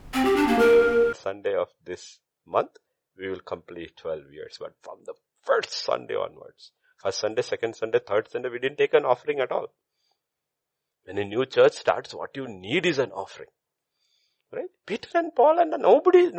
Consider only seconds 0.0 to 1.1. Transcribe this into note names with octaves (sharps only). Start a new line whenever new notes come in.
C4
G4
D4
A#3
A#4